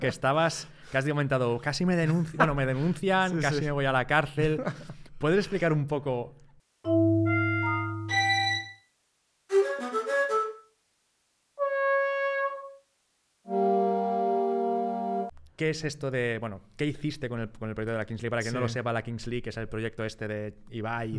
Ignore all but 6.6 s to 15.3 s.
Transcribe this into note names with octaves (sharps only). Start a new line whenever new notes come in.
G#2 E4 E5
F5
A#5 D#6
G5 B6
G4
C#5
B3
A4
C#5
A4
C#5
G3 A#3